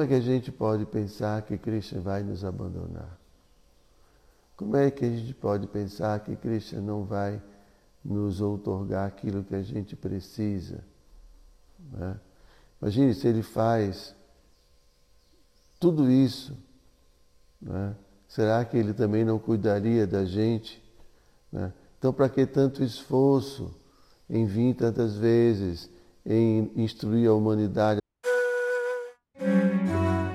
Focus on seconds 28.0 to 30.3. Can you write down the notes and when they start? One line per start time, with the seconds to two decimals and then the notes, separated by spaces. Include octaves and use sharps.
28.25 B4
29.40 F#3 G3 C#4 C5
29.86 F#2 E4 F#4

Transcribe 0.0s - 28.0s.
é que a gente pode pensar que Krishna vai nos abandonar? Como é que a gente pode pensar que Krishna não vai nos outorgar aquilo que a gente precisa? Né? Imagine se ele faz tudo isso, né? será que ele também não cuidaria da gente? Né? Então, para que tanto esforço em vir tantas vezes, em instruir a humanidade